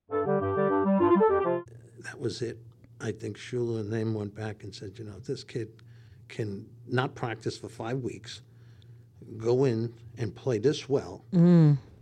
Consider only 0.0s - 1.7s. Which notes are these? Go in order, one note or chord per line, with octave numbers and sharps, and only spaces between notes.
G2 A4
D3 G3 G4
G2 G4
D3 G3
G2
G3
G2 F4
F4
G3
A4
F2 G4
G4
C3 F3 F4